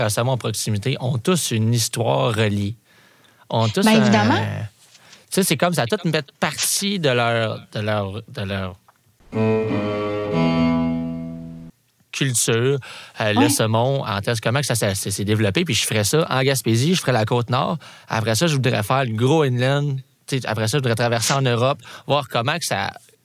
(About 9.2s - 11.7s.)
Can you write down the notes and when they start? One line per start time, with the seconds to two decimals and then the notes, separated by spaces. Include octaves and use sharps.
9.34 A2
9.67 G#2
10.32 E2 E3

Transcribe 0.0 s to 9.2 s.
à saumon en proximité, ont tous une histoire reliée ont tous. Ben, évidemment. tu sais, c'est comme ça, tout mettre partie de leur, de leur, de leur